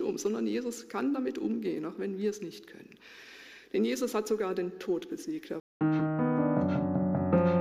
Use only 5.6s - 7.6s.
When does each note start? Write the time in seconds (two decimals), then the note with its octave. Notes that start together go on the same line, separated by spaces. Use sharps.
5.81 D#3
5.99 D#3
6.19 B3
6.38 D4
6.57 F#2
6.75 F#2
6.95 F#2
7.15 F#2
7.33 F3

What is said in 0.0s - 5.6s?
um, sondern Jesus kann damit umgehen, auch wenn wir es nicht können. Denn Jesus hat sogar den Tod besiegt, er